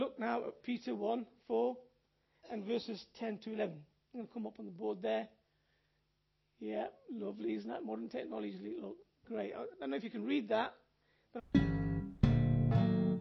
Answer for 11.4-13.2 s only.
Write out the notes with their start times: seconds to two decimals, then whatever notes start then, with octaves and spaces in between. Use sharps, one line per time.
11.55 G1 E3 G3 C#4
12.23 D1 A#2 D3 G3
12.74 A2 D#3 F#3 A#3